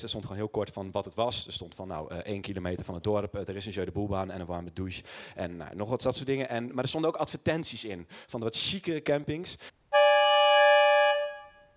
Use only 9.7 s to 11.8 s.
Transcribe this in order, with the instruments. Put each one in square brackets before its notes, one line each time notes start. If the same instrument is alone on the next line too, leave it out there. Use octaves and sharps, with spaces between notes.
[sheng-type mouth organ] D5 G#5